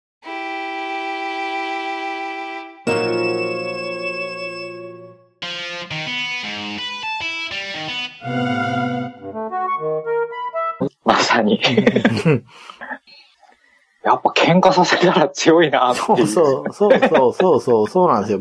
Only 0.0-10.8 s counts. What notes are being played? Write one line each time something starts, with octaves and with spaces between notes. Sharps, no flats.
E4 G4
A#2 F3 F#3 A#3 D#4 C#5 E7
F3
D#3
B3
G#2
B4
A5
E4
G3
D#3
B3
A2 C3 B3 F5 F#5
G2
A3
F#4
C#6
D#3
A#4
B5
E5